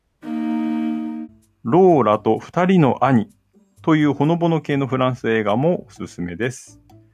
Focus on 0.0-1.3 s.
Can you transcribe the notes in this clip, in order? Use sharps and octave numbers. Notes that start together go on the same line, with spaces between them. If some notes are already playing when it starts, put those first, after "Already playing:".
A#3 D#4